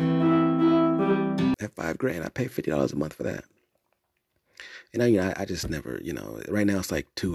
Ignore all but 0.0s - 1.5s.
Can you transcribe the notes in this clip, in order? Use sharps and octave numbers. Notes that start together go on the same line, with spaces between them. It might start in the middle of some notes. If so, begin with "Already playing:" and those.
Already playing: E3 A3 C4
E4
E4
G3
C3 G3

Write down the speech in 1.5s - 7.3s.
That five grand, I pay fifty dollars a month for that. And I, you know, I, I, just never, you know, right now it's like two